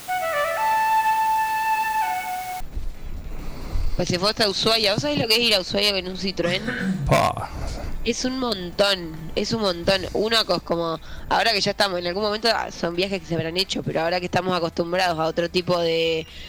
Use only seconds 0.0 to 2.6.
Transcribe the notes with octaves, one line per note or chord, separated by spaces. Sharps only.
F#5
E5
D5
E5
A5
A5
F#5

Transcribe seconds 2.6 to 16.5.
Pues se fue hasta Ushuaia. ¿Vos sabés lo que es ir a Ushuaia con un Citroën? Pa. Es un montón, es un montón. Una cosa como, ahora que ya estamos, en algún momento ah, son viajes que se habrán hecho, pero ahora que estamos acostumbrados a otro tipo de